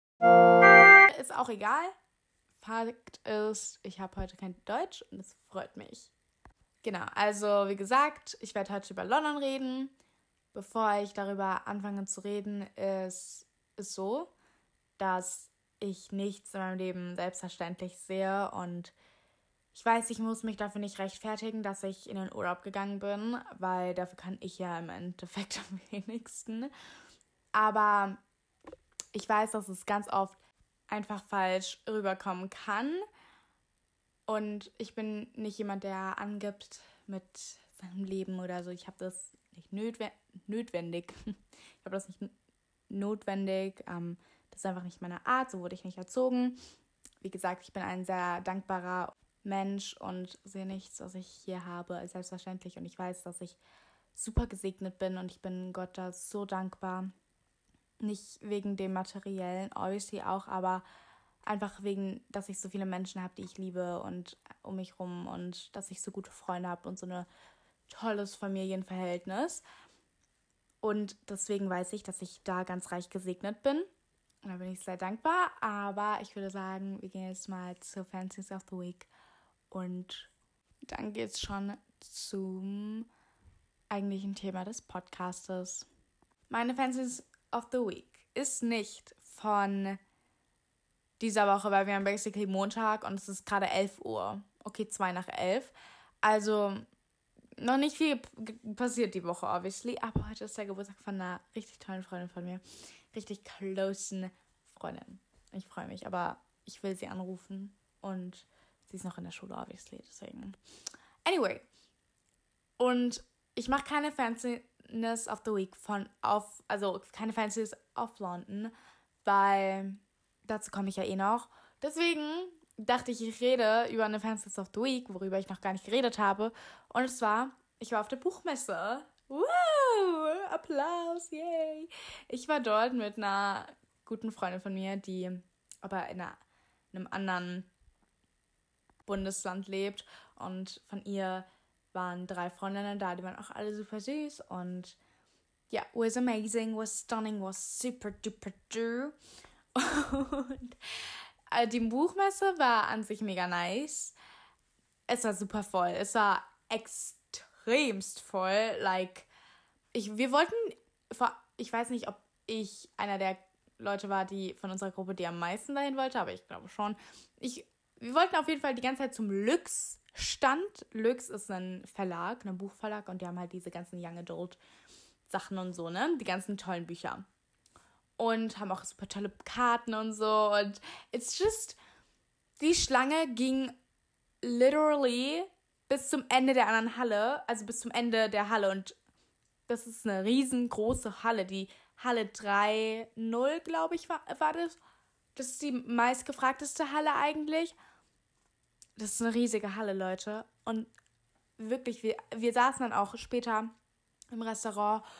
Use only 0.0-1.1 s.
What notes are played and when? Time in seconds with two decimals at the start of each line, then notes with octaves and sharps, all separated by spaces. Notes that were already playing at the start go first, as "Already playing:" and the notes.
0.23 F3 A#3 F5
0.62 G4 C7